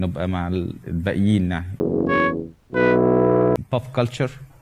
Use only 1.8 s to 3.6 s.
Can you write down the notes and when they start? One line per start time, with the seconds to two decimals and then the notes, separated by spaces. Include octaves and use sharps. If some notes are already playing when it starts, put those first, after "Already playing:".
Already playing: F#1 E2 C#3
2.05 C#5
2.71 B1 B2 B3 E4 B4